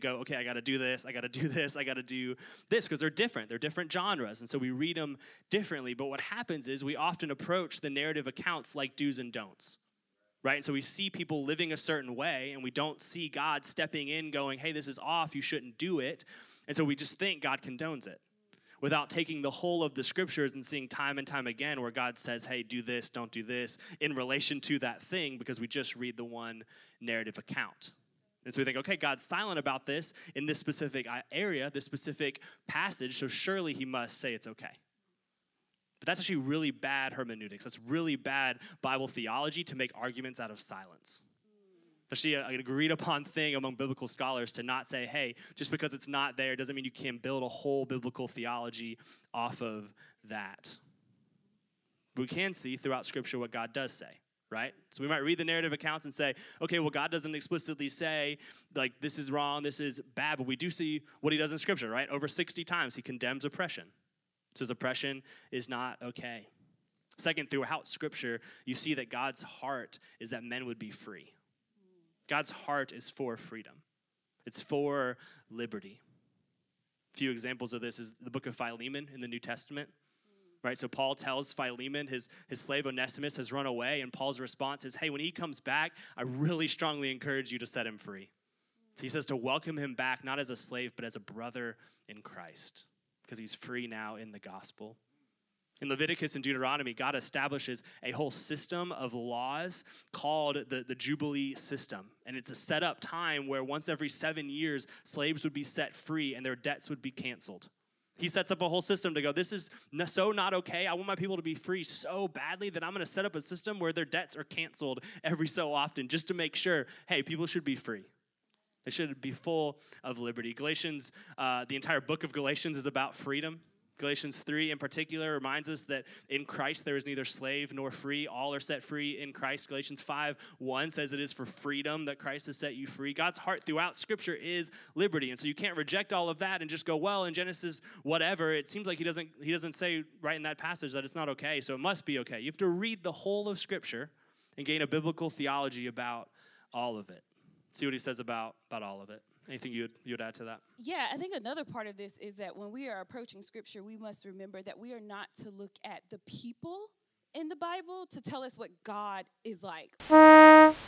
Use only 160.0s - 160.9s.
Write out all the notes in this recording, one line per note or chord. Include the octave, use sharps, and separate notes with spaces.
D#4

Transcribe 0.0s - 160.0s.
go, okay, I got to do this, I got to do this, I got to do this, because they're different. They're different genres, and so we read them differently. But what happens is we often approach the narrative accounts like do's and don'ts right? And so we see people living a certain way, and we don't see God stepping in, going, hey, this is off, you shouldn't do it. And so we just think God condones it without taking the whole of the scriptures and seeing time and time again where God says, hey, do this, don't do this, in relation to that thing, because we just read the one narrative account. And so we think, okay, God's silent about this in this specific uh, area, this specific passage, so surely he must say it's okay. But that's actually really bad hermeneutics. That's really bad Bible theology to make arguments out of silence. Especially an uh, agreed upon thing among biblical scholars to not say, hey, just because it's not there doesn't mean you can't build a whole biblical theology off of that. We can see throughout Scripture what God does say right? So we might read the narrative accounts and say, okay, well, God doesn't explicitly say, like, this is wrong, this is bad, but we do see what he does in Scripture, right? Over 60 times, he condemns oppression. Says oppression is not okay. Second, throughout Scripture, you see that God's heart is that men would be free. God's heart is for freedom, it's for liberty. A few examples of this is the book of Philemon in the New Testament right? So Paul tells Philemon, his, his slave Onesimus has run away, and Paul's response is, hey, when he comes back, I really strongly encourage you to set him free. So he says to welcome him back, not as a slave, but as a brother in Christ, because he's free now in the gospel. In Leviticus and Deuteronomy, God establishes a whole system of laws called the, the Jubilee system. And it's a set up time where once every seven years, slaves would be set free and their debts would be canceled. He sets up a whole system to go, this is so not okay. I want my people to be free so badly that I'm going to set up a system where their debts are canceled every so often just to make sure, hey, people should be free. They should be full of liberty. Galatians, uh, the entire book of Galatians is about freedom. Galatians 3 in particular reminds us that in Christ there is neither slave nor free. All are set free in Christ. Galatians 5 1 says it is for freedom that Christ has set you free. God's heart throughout Scripture is liberty. And so you can't reject all of that and just go, well, in Genesis, whatever. It seems like he doesn't, he doesn't say right in that passage that it's not okay, so it must be okay. You have to read the whole of Scripture and gain a biblical theology about all of it. See what he says about, about all of it. Anything you would, you would add to that? Yeah, I think another part of this is that when we are approaching scripture, we must remember that we are not to look at the people in the Bible to tell us what God is like.